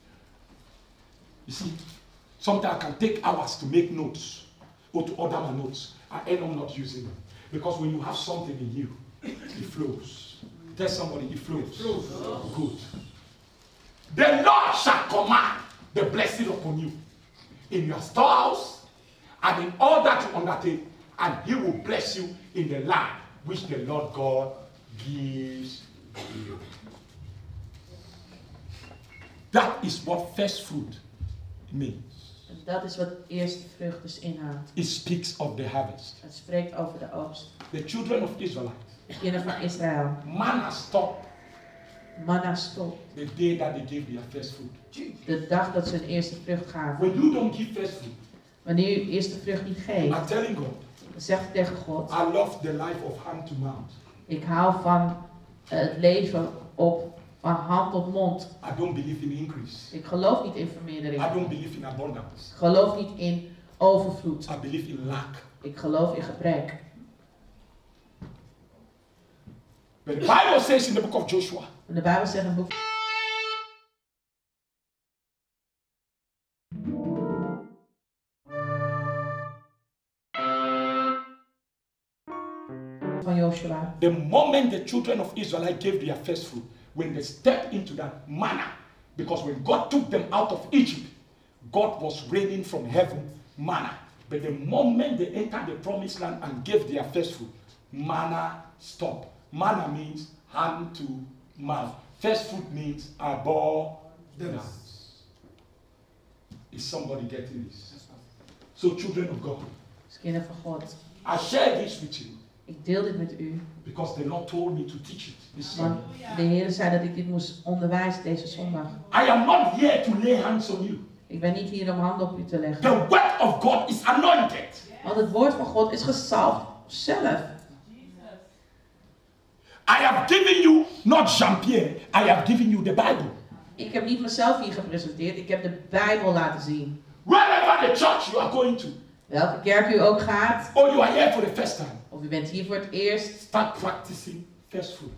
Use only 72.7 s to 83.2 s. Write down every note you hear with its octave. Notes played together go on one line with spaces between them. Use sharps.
A4
E3 G#3
E3 A#3 B3 D4 D#4
D3 F#3 A#3 E4
E3 F3 A#3 C4 A4 A#4
F#3 C4 G4
G3 F5
A#2 D3 D5
C4 E5
D#4 F4 C#6
C3
D3 D#3 F#3 G3 D4